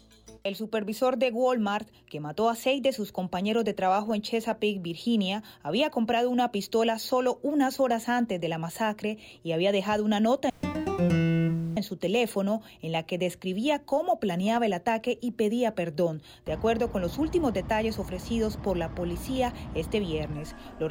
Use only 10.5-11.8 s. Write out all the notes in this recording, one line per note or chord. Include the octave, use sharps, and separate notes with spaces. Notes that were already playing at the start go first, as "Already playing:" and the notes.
D4
D#4
G4
F3
E3